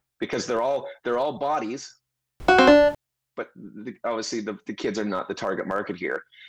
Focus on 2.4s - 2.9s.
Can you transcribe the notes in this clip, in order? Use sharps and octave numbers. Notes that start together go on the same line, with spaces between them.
F#4
C4
D4